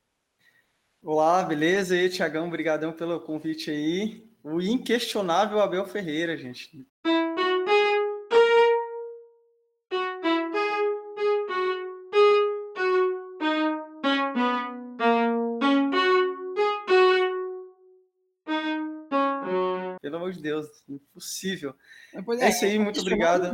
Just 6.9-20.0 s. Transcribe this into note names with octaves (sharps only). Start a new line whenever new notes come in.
E4
F#4
G#4
A#4
F#4
E4
G#4
G#4
F#4
G#4
F#4
D#4
C#4
B3
A#3
C#4
F#4
G#4
F#4
D#4
C#4
F#3